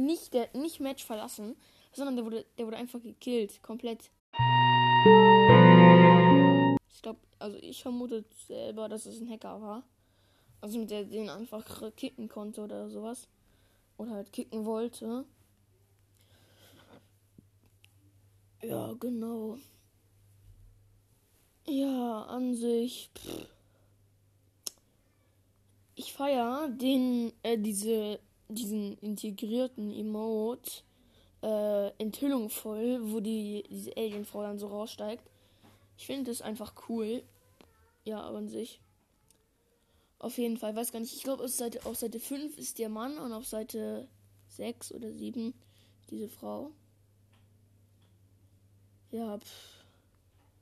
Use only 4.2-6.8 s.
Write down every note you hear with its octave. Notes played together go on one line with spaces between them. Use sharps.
B2 A#5
G3 A4
B2 F3 B4
C#4